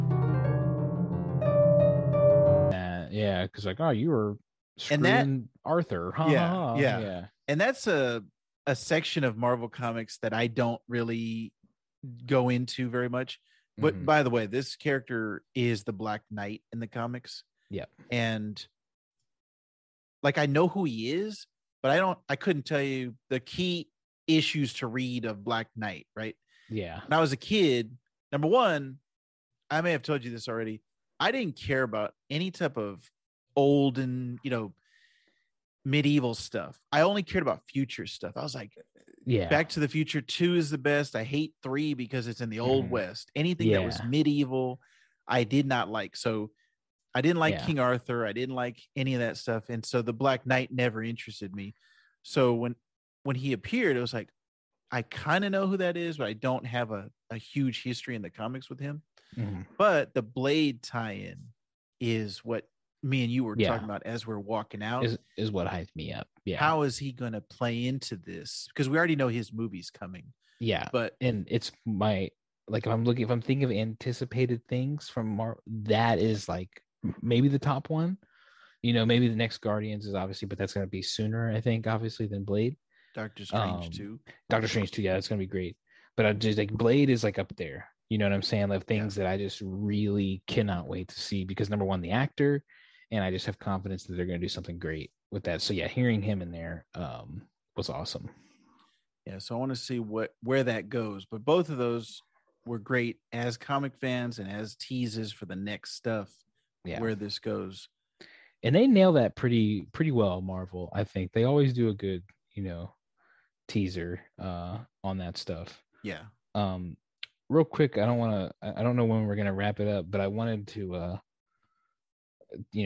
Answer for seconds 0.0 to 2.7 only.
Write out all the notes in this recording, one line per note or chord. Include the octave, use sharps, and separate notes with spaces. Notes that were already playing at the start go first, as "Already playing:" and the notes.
Already playing: C3 E3
D#2 F#4
A#4
D#2
C5
D3 C#5
F3
F#1
F3
F2
C3
G1 D5 D#5
E3
F2 D#5
C#3
G#1 D5
G#1
F#2